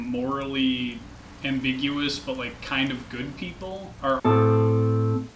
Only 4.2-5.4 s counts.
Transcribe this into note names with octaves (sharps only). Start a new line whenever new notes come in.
A2 C4 A4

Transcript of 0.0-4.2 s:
morally ambiguous but like kind of good people are